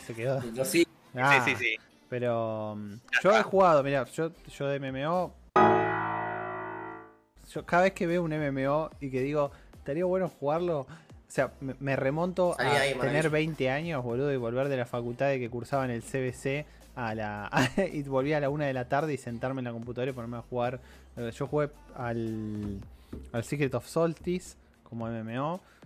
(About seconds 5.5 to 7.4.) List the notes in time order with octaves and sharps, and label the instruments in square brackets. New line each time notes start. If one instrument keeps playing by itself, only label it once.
[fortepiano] A1 E4 F#4 G#5 D#6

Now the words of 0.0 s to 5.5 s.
se quedó. Yo sí. juego. Ah, Sí, sí, sí. Pero mm, yo he jugado, mira, yo, yo de MMO,